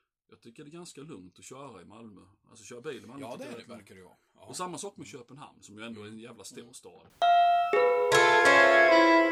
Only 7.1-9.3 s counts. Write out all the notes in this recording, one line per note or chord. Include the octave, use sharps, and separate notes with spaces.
F5 E6
G#4 B4
A3 F4 A4 G#6
C#4 C5 E5
E4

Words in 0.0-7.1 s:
jag tycker det är ganska lugnt att köra i Malmö. Alltså köra bil i Malmö. ja, det är jag det verkar det vara. Ja. Och samma sak med Köpenhamn, som ju ändå är en jävla stor stad.